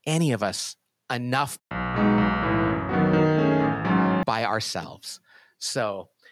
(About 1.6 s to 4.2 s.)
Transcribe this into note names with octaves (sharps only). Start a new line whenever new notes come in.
B1
B2 G#3 D#4
B1
A2 E3
F#2
D#3 F#3 B3 F#4
D#3
A3 C#4 G#4
A1
G#2 F#3 C#4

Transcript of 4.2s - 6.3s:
by ourselves. So,